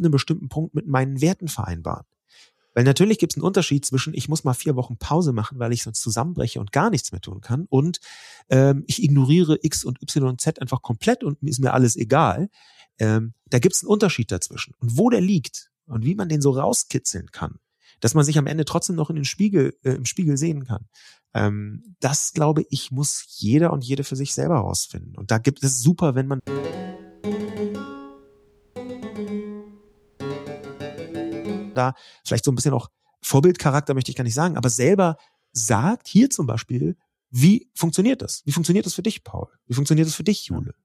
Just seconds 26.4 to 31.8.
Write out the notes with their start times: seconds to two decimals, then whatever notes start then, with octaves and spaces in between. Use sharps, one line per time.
26.47 C#3
26.56 D3
26.64 E3
26.73 F#3
27.24 G#3
27.31 A3
27.40 G#3
27.48 A3
27.57 G#3
27.75 C#4
28.76 B3
28.89 B3
29.02 A3
29.15 G#3
29.27 G#3
30.20 C#3
30.30 D3
30.46 D3
30.64 C#3
30.80 D3
30.98 E3
31.15 D3
31.32 D3
31.45 G#3
31.49 F#3